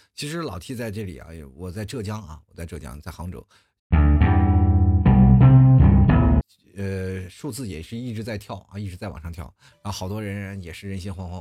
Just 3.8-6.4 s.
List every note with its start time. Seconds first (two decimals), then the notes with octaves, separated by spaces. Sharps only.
3.92 D2
4.21 E2 G2
5.06 B1 B2 G3
5.40 C3 C4
5.80 C#2 G2 D#3 G3
6.08 D1 A1 B3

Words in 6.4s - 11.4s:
呃，数字也是一直在跳啊，一直在往上跳，然后好多人也是人心惶惶。